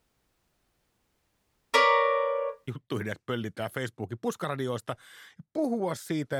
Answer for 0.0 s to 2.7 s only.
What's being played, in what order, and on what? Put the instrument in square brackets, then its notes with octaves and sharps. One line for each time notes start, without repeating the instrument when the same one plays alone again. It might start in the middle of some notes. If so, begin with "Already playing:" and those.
[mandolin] A#4 B4 C#5 D5